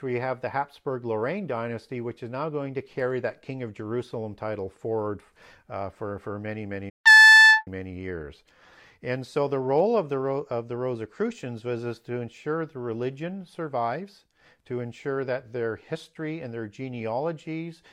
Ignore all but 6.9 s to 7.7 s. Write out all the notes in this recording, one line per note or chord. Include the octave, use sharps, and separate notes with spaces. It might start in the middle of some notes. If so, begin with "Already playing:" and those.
A5